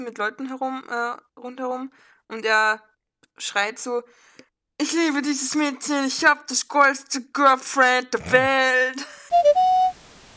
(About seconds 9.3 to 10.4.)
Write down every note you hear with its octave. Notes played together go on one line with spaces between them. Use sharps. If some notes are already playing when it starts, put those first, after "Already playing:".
F5
D5
F#5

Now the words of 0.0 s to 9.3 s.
mit Leuten herum, äh, rundherum und er schreit so, ich liebe dieses Mädchen, ich hab das geilste Girlfriend der Welt.